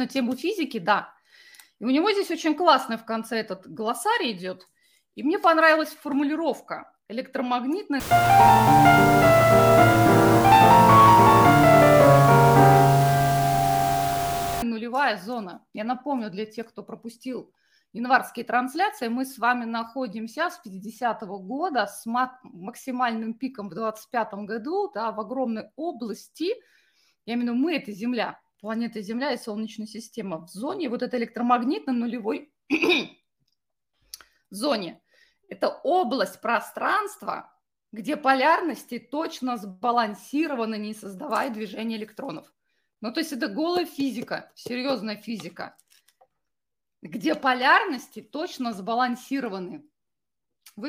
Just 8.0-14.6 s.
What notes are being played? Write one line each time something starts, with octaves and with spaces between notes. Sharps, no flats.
A#2 F5
G5
A3 A#5
A5
D3 G5
F5
G3 A#3
A#2 E5
E5
G3 A#3
E5
A2 F5
E3 G3 A#3
A#2
G5
A5
F3 A3
A#5
A2 C#6
A#5
G3 A#3
A5
D3 F5
E5
G3 A#3
D5
C#3 C#5
G3 A#3 A#4
C#3 G4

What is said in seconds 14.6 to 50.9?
нулевая зона. Я напомню для тех, кто пропустил январские трансляции, мы с вами находимся с 50-го года с максимальным пиком в 25 году да, в огромной области. Я имею в виду мы– это Земля, планета Земля и Солнечная система в зоне вот этой электромагнитной нулевой зоне. Это область пространства, где полярности точно сбалансированы, не создавая движения электронов. Ну, то есть это голая физика, серьезная физика, где полярности точно сбалансированы. Вы